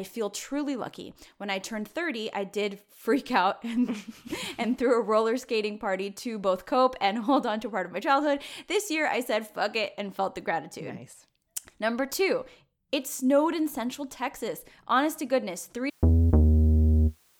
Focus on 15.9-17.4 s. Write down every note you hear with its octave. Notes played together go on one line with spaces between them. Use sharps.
E2
D#2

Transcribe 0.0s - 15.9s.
feel truly lucky. When I turned 30, I did freak out and, and threw a roller skating party to both cope and hold on to part of my childhood. This year, I said fuck it and felt the gratitude. Nice. Number two, it snowed in central Texas. Honest to goodness, three